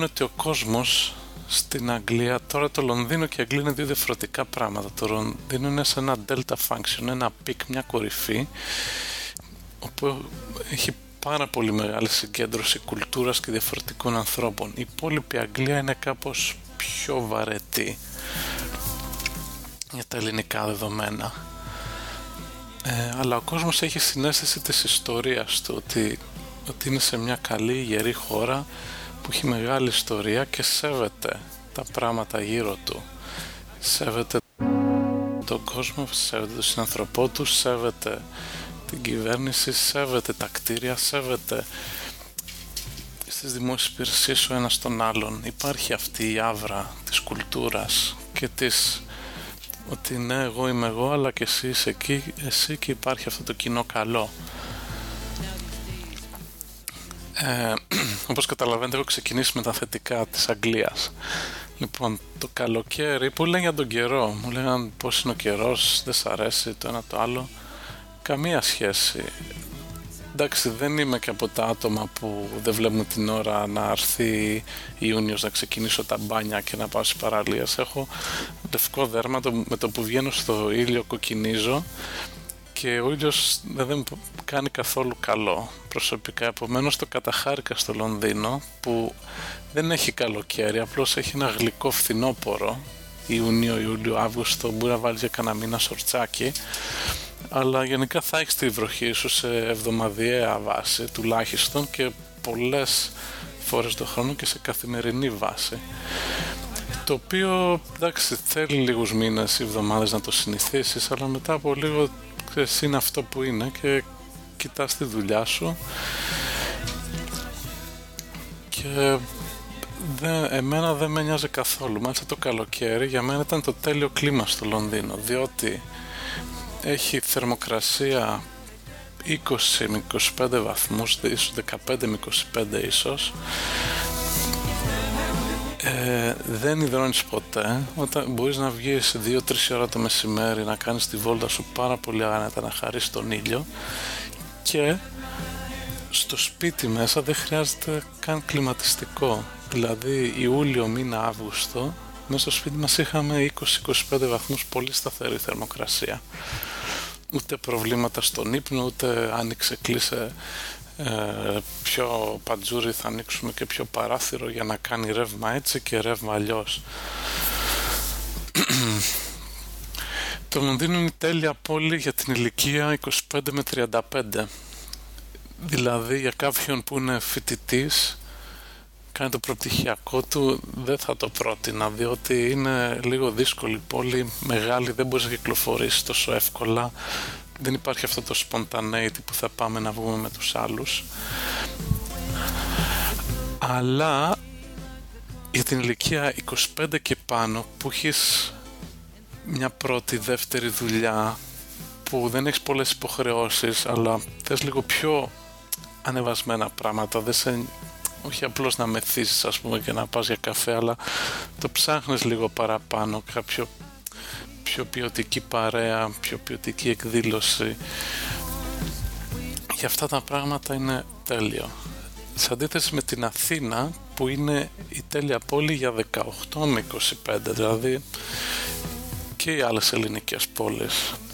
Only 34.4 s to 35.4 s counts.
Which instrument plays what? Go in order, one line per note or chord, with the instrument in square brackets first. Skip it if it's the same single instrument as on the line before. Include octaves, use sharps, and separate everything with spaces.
[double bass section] G#2 B3 C#4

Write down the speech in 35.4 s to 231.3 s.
τον κόσμο, σέβεται τον συνανθρωπό του, σέβεται την κυβέρνηση, σέβεται τα κτίρια, σέβεται. Στις δημόσιες υπηρεσίες ο ένας τον άλλον. Υπάρχει αυτή η άβρα της κουλτούρας και της ότι ναι εγώ είμαι εγώ αλλά και εσύ είσαι εκεί, εσύ και υπάρχει αυτό το κοινό καλό. Ε, όπως καταλαβαίνετε έχω ξεκινήσει με τα θετικά της Αγγλίας. Λοιπόν το καλοκαίρι που λένε για τον καιρό μου λένε πως είναι ο καιρός δεν σ' αρέσει το ένα το άλλο καμία σχέση. Εντάξει δεν είμαι και από τα άτομα που δεν βλέπουν την ώρα να έρθει Ιούνιος να ξεκινήσω τα μπάνια και να πάω στις παραλίες. Έχω λευκό δέρμα με το που βγαίνω στο ήλιο κοκκινίζω και ο ήλιος δεν μου κάνει καθόλου καλό προσωπικά. Επομένως το καταχάρηκα στο Λονδίνο που δεν έχει καλοκαίρι απλώς έχει ένα γλυκό φθινόπορο Ιούνιο, Ιούλιο, Αύγουστο μπορεί να βάλει για κανένα μήνα σορτσάκι αλλά γενικά θα έχεις τη βροχή σου σε εβδομαδιαία βάση τουλάχιστον και πολλές φορές το χρόνο και σε καθημερινή βάση. Το οποίο εντάξει θέλει λίγους μήνες ή εβδομάδες να το συνηθίσεις αλλά μετά από λίγο ξέρεις, είναι αυτό που είναι και κοιτάς τη δουλειά σου. Και δεν, εμένα δεν με νοιάζει καθόλου. Μάλιστα το καλοκαίρι για μένα ήταν το τέλειο κλίμα στο Λονδίνο διότι έχει θερμοκρασία 20 με 25 βαθμούς ίσως 15 με 25 ίσως. Ε, δεν υδρώνεις ποτέ. Όταν μπορείς να βγεις 2-3 ώρα το μεσημέρι να κάνεις τη βόλτα σου πάρα πολύ άνετα να χαρίσεις τον ήλιο και στο σπίτι μέσα δεν χρειάζεται καν κλιματιστικό. Δηλαδή Ιούλιο μήνα Αύγουστο μέσα στο σπίτι μας είχαμε 20-25 βαθμούς πολύ σταθερή θερμοκρασία ούτε προβλήματα στον ύπνο ούτε άνοιξε κλείσε ε, πιο παντζούρι θα ανοίξουμε και πιο παράθυρο για να κάνει ρεύμα έτσι και ρεύμα αλλιώς. Το Λονδίνο είναι τέλεια πόλη για την ηλικία 25 με 35 δηλαδή για κάποιον που είναι φοιτητής κάνει το προπτυχιακό του δεν θα το πρότεινα διότι είναι λίγο δύσκολη πόλη, μεγάλη, δεν μπορείς να κυκλοφορήσεις τόσο εύκολα. Δεν υπάρχει αυτό το spontaneity που θα πάμε να βγούμε με τους άλλους. Αλλά για την ηλικία 25 και πάνω που έχεις μια πρώτη, δεύτερη δουλειά που δεν έχεις πολλές υποχρεώσεις αλλά θες λίγο πιο ανεβασμένα πράγματα δεν σε, όχι απλώς να μεθύσεις ας πούμε και να πας για καφέ αλλά το ψάχνεις λίγο παραπάνω κάποιο πιο ποιοτική παρέα πιο ποιοτική εκδήλωση. Για αυτά τα πράγματα είναι τέλειο. Σε αντίθεση με την Αθήνα που είναι η τέλεια πόλη για 18 με 25 δηλαδή και οι άλλες ελληνικές πόλεις